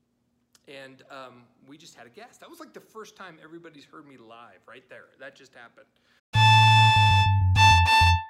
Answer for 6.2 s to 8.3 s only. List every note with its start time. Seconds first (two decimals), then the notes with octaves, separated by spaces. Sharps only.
6.35 A2 A5
6.96 G#2
7.11 G2
7.26 G2
7.41 F#2
7.56 G2 A5
7.71 F2
7.86 A5
8.01 F2